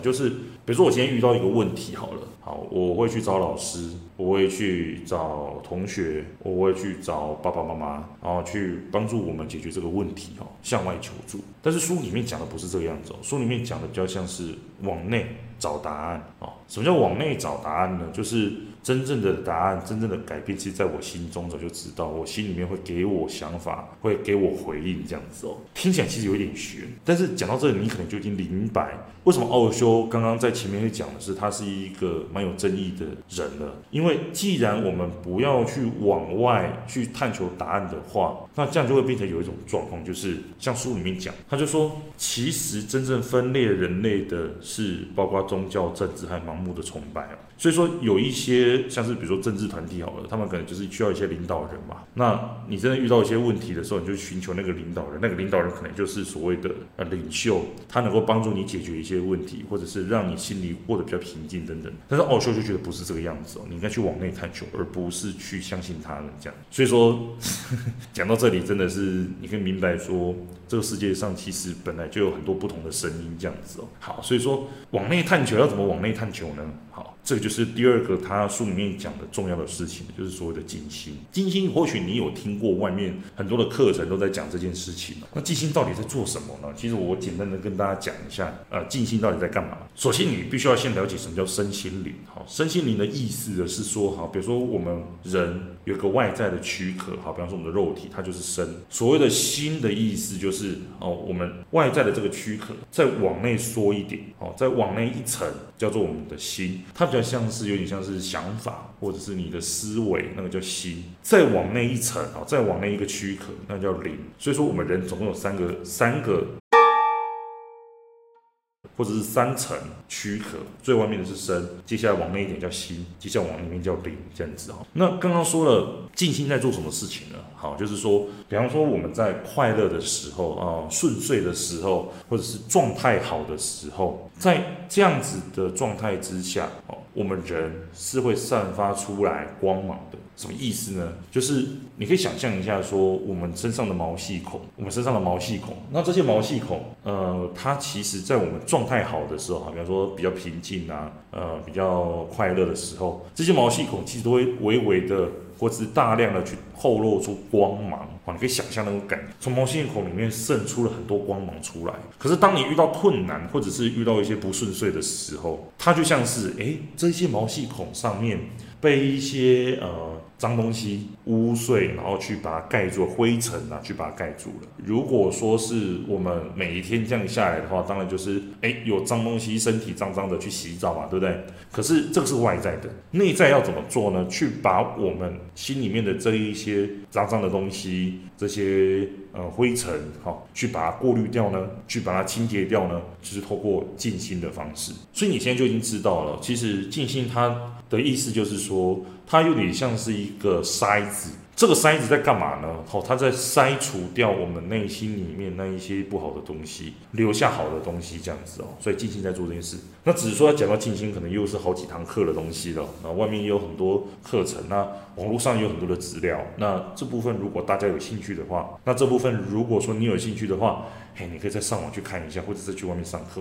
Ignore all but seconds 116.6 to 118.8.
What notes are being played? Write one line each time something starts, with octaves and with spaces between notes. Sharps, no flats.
A#4 G#5 A5 D6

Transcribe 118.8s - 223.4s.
或者是三层躯壳，最外面的是身，接下来往内一点叫心，接下来往里面叫灵，这样子哈。那刚刚说了静心在做什么事情呢？好，就是说，比方说我们在快乐的时候啊，顺遂的时候，或者是状态好的时候，在这样子的状态之下，哦。我们人是会散发出来光芒的，什么意思呢？就是你可以想象一下，说我们身上的毛细孔，我们身上的毛细孔，那这些毛细孔，呃，它其实在我们状态好的时候，哈，比方说比较平静啊，呃，比较快乐的时候，这些毛细孔其实都会微微的。或是大量的去透露出光芒，啊，你可以想象那种感觉，从毛细孔里面渗出了很多光芒出来。可是当你遇到困难，或者是遇到一些不顺遂的时候，它就像是，诶，这些毛细孔上面被一些呃。脏东西污秽，然后去把它盖住，灰尘啊，去把它盖住了。如果说是我们每一天这样下来的话，当然就是哎，有脏东西，身体脏脏的去洗澡嘛，对不对？可是这个是外在的，内在要怎么做呢？去把我们心里面的这一些脏脏的东西，这些呃灰尘，好，去把它过滤掉呢？去把它清洁掉呢？就是透过静心的方式。所以你现在就已经知道了，其实静心它的意思就是说。它有点像是一个筛子，这个筛子在干嘛呢？好，它在筛除掉我们内心里面那一些不好的东西，留下好的东西，这样子哦。所以静心在做这件事。那只是说要讲到静心，可能又是好几堂课的东西了。那外面也有很多课程，那网络上也有很多的资料。那这部分如果大家有兴趣的话，那这部分如果说你有兴趣的话，你可以再上网去看一下，或者是去外面上课。